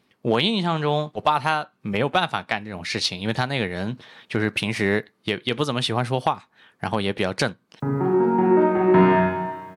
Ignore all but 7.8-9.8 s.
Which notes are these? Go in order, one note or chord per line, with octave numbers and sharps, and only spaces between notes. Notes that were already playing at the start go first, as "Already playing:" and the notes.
C#3
F#3
A#3
F#3
D#4
F#3
F#2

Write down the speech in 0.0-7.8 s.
我印象中，我爸他没有办法干这种事情，因为他那个人就是平时也也不怎么喜欢说话。然后也比较正，